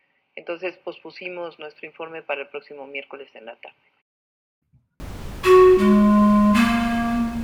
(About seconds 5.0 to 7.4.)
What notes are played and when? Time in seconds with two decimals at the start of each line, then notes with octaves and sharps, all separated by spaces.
5.44 F#4
5.78 G#3
6.54 A#3